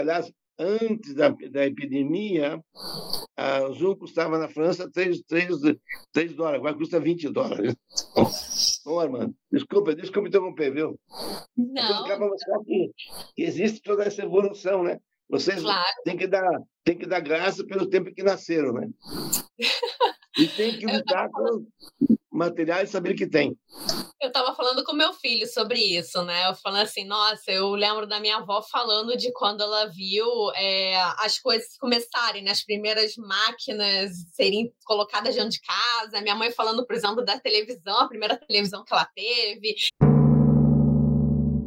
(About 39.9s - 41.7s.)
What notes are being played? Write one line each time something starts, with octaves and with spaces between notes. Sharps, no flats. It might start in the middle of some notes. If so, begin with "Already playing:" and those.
D2 D3 G#3 A#3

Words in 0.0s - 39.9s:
aliás, antes da, da epidemia, a Zoom custava na França 3, 3, 3 dólares, agora custa 20 dólares. Bom, Armando, desculpa, desculpa interromper, viu? Não. Para mostrar que, que existe toda essa evolução, né? Vocês claro. têm, que dar, têm que dar graça pelo tempo que nasceram, né? E tem que lutar com materiais e saber que tem. Eu estava falando com meu filho sobre isso, né? Eu falando assim, nossa, eu lembro da minha avó falando de quando ela viu é, as coisas começarem, né? as primeiras máquinas serem colocadas dentro de casa. Minha mãe falando, por exemplo, da televisão, a primeira televisão que ela teve,